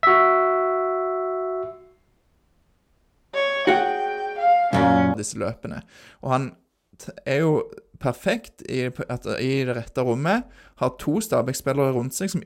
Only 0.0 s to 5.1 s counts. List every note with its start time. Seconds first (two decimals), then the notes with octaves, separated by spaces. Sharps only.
0.03 F#4 E5
3.34 C#5
3.67 F#4 G#4 F#5 G5
4.38 F5
4.73 C2 F#2 A#2 C#4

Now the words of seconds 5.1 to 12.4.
disse løpene. Og han er jo perfekt i, i det rette rommet. Har to Stabæk-spillere rundt seg som